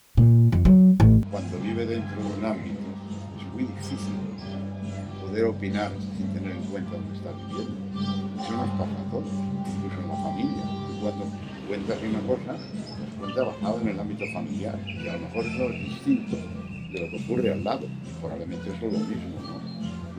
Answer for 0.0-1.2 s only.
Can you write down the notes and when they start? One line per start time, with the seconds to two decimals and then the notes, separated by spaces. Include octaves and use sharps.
0.17 A#2
0.52 F2
0.65 F#3
1.00 A1